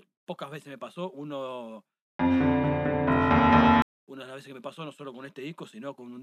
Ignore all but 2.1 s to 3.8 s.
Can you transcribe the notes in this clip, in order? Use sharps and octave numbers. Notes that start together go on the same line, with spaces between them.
F2
D3
D3
D3
F1
D#2
D#2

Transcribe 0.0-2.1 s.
pocas veces me pasó, uno